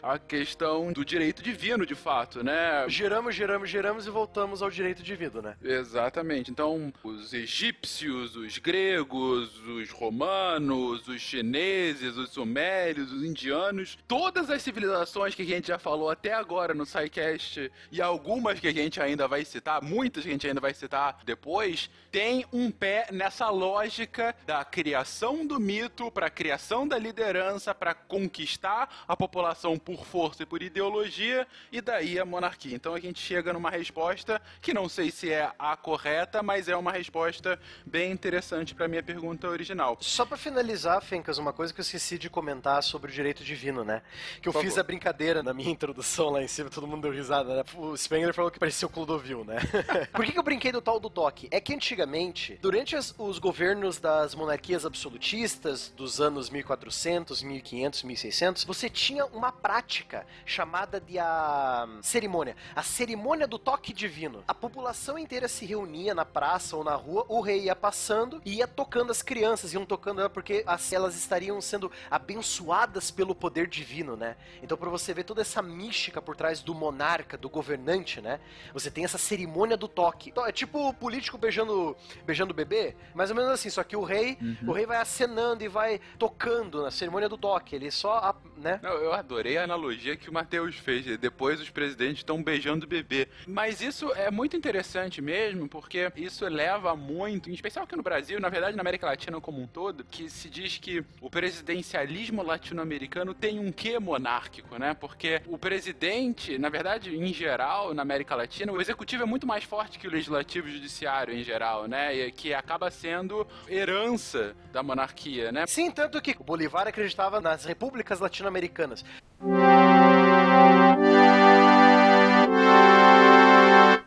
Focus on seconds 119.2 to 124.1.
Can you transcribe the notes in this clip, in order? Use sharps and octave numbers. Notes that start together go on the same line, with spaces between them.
F#3 C4 G4
G3 B3 D4 G4 D5
G3 C4 F#4 A4 C5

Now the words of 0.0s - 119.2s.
A questão do direito divino, de fato, né? Giramos, giramos, giramos e voltamos ao direito divino, né? Exatamente. Então, os egípcios, os gregos, os romanos, os chineses, os sumérios, os indianos, todas as civilizações que a gente já falou até agora no SciCast e algumas que a gente ainda vai citar, muitas que a gente ainda vai citar depois, tem um pé nessa lógica da criação do mito para a criação da liderança para conquistar a população por força e por ideologia e daí a monarquia. Então a gente chega numa resposta que não sei se é a correta, mas é uma resposta bem interessante para minha pergunta original. Só para finalizar, Fencas, uma coisa que eu esqueci de comentar sobre o direito divino, né? Que eu Por fiz favor. a brincadeira na minha introdução lá em cima, todo mundo deu risada, né? O Spengler falou que parecia o Clodovil, né? Por que, que eu brinquei do tal do toque? É que antigamente, durante as- os governos das monarquias absolutistas dos anos 1400, 1500, 1600, você tinha uma prática chamada de a cerimônia, a cerimônia do toque divino. A população inteira se reunia na praça ou na rua, o rei ia passando e ia tocando as crianças, iam tocando porque as, elas estariam sendo abençoadas pelo poder divino, né? Então, pra você ver toda essa mística por trás do monarca, do governante, né? Você tem essa cerimônia do toque. Então, É tipo o político beijando beijando o bebê, mais ou menos assim, só que o rei, o rei vai acenando e vai tocando na cerimônia do toque. Ele só, a- né? Não, eu adorei a analogia que o Matheus fez. Depois os presidentes estão beijando o bebê. Mas isso é muito interessante mesmo, porque isso leva muito, em especial aqui no Brasil, na verdade na América Latina como um todo, que se diz que o presidencialismo latino-americano tem um quê monárquico, né? Porque o presidente, na verdade, em geral, na América Latina, o executivo é muito mais forte que o legislativo e o judiciário em geral, né? E que acaba sendo herança da monarquia, né? Sim, tanto que o Bolivar acreditava nas repúblicas latino-americanas.